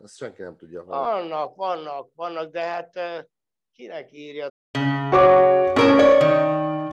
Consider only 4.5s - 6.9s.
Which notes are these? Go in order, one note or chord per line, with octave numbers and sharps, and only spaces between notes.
C#3
F#4 C#5 D6
A2 C#4 A#4 A5
C#5 D5
D#3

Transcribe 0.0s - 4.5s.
Ezt senki nem tudja. Vannak, vannak, vannak, de hát kinek írja?